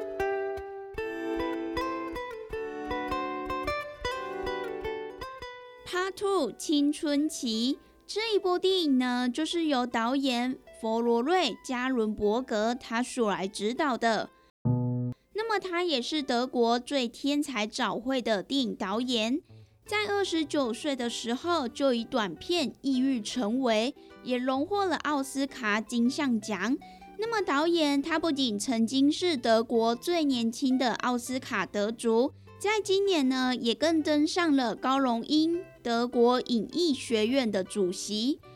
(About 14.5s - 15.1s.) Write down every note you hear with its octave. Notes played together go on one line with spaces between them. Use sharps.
B2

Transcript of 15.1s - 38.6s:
那么他也是德国最天才早会的电影导演，在二十九岁的时候就以短片《抑郁成为》也荣获了奥斯卡金像奖。那么导演他不仅曾经是德国最年轻的奥斯卡得主，在今年呢也更登上了高荣英德国影艺学院的主席。